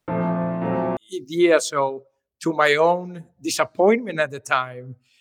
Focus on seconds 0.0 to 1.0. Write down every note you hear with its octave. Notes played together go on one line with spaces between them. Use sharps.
A#2 F3 A3 C4
A#2 F#3 A3 C4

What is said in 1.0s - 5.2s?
idea. So, to my own disappointment at the time,